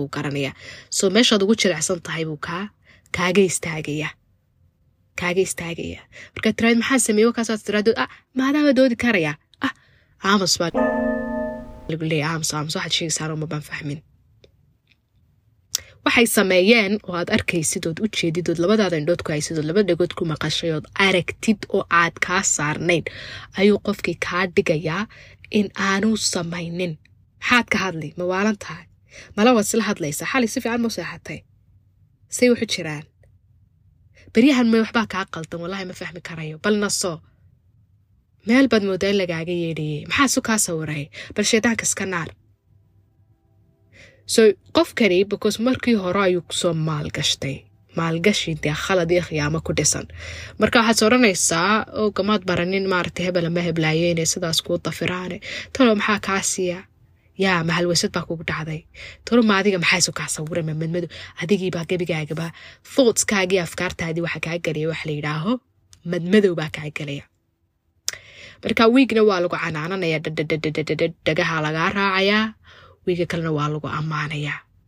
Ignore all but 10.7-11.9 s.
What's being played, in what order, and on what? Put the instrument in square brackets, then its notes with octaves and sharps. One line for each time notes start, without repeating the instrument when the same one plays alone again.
[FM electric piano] A#3 C4 C5 D#5 A5